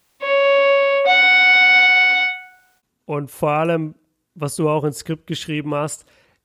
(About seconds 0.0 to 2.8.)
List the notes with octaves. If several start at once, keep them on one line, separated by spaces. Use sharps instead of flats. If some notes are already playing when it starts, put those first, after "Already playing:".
C#5
F#5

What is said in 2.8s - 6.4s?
Und vor allem, was du auch ins Skript geschrieben hast,